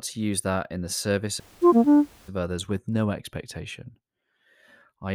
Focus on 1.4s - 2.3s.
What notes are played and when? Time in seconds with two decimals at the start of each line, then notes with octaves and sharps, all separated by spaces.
1.62 F4
1.74 A#3
1.85 D4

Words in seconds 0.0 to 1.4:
to use that in the service